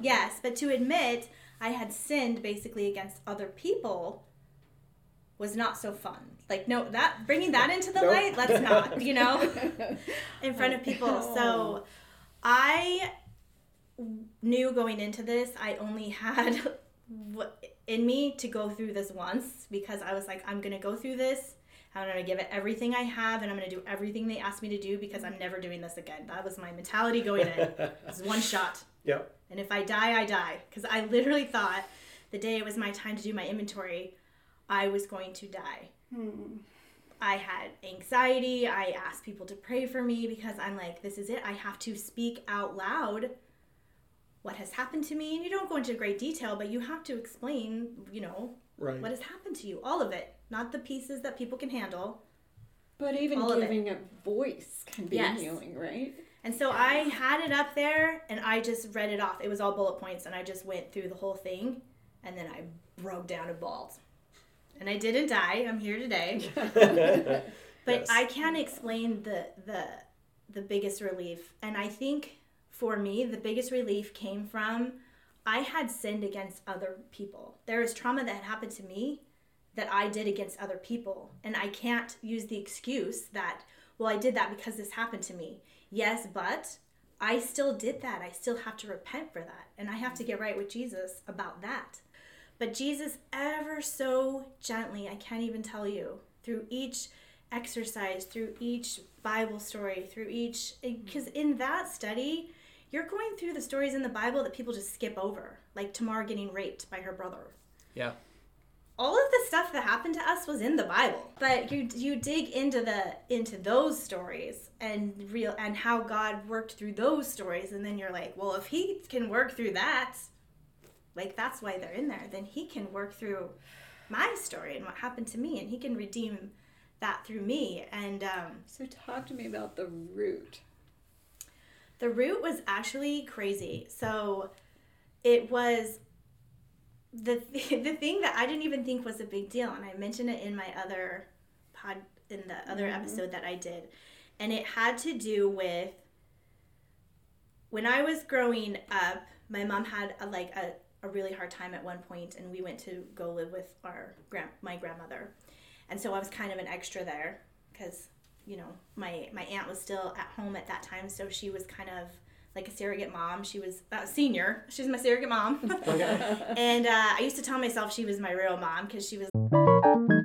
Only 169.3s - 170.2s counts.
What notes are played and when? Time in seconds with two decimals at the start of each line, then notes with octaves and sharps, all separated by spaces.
169.35 A2
169.52 D3 E4 D5 B5
169.67 A#2 F3 A#4 C#5 B5 C#6
169.83 D4 A4 D5 G5 G#5 A#5
169.95 A#3
170.08 E3 G3 A3 D#4 G#6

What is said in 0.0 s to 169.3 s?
yes, but to admit I had sinned basically against other people was not so fun. Like, no, that bringing that into the Nope. light, let's not, you know, in front of oh, people. So I knew going into this, I only had what in me to go through this once because I was like, I'm gonna go through this. I'm gonna give it everything I have, and I'm gonna do everything they asked me to do because I'm never doing this again. That was my mentality going in. It was one shot. Yep. And if I die, I die. Because I literally thought the day it was my time to do my inventory, I was going to die. Hmm. I had anxiety. I asked people to pray for me because I'm like, this is it. I have to speak out loud what has happened to me. And you don't go into great detail, but you have to explain, you know, Right. what has happened to you. All of it. Not the pieces that people can handle. But even All giving a voice can be Yes. healing, right? And so I had it up there and I just read it off. It was all bullet points and I just went through the whole thing and then I broke down and bawled. And I didn't die. I'm here today. But Yes. I can't explain the the the biggest relief. And I think for me the biggest relief came from I had sinned against other people. There is trauma that happened to me that I did against other people. And I can't use the excuse that, well, I did that because this happened to me. Yes, but I still did that. I still have to repent for that. And I have to get right with Jesus about that. But Jesus, ever so gently, I can't even tell you, through each exercise, through each Bible story, through each, because in that study, you're going through the stories in the Bible that people just skip over, like Tamar getting raped by her brother Yeah. all of the stuff that happened to us was in the Bible. But you you dig into the into those stories and real and how God worked through those stories and then you're like, well, if he can work through that, like that's why they're in there, then he can work through my story and what happened to me and he can redeem that through me and um So talk to me about the root. The root was actually crazy. So it was the the thing that I didn't even think was a big deal, and I mentioned it in my other pod in the other mm-hmm. episode that I did, and it had to do with when I was growing up. My mom had a, like a, a really hard time at one point, and we went to go live with our grand my grandmother, and so I was kind of an extra there because you know my my aunt was still at home at that time, so she was kind of like a surrogate mom. She was uh, senior. She was my surrogate mom. and uh, I used to tell myself she was my real mom because she was